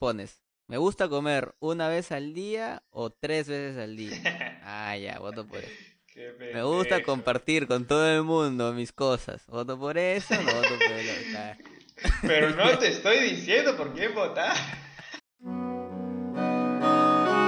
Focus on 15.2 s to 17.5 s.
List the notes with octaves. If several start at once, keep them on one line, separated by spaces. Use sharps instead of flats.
F#2 F#3 B3
F#2 F#3 B3
C#3 F#3 B3 D#4
C#3 F#3 B3 D#4
C#3 G#3 D#4 F#4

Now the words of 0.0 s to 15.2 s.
pones, me gusta comer una vez al día o tres veces al día. Ah, ya, voto por eso. Me gusta compartir con todo el mundo mis cosas. Voto por eso, no voto por el otro. Ah, Pero no te estoy diciendo por quién votar.